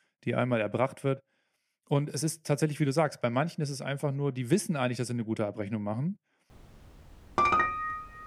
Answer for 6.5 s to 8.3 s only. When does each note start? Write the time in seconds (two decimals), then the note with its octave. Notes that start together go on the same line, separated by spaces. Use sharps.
7.38 D6
7.45 D7
7.52 D#6
7.60 A#6